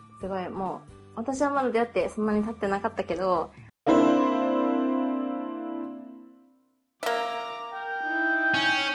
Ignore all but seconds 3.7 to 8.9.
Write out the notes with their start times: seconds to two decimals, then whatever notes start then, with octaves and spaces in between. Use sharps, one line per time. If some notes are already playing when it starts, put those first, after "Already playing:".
3.86 A#3 C4 D4 E4 C5
7.03 A#3 E5 A#5 D6
7.74 A#4 G5
8.03 D#4 E4
8.54 C#4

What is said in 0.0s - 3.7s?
すごいもう、私はまだ出会ってそんなに経ってなかったけど、